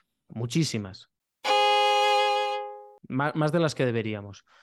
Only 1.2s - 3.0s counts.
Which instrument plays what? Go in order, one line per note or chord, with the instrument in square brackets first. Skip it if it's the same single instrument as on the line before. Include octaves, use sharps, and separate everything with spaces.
[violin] G#4 C5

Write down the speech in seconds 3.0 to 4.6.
Más, de las que deberíamos.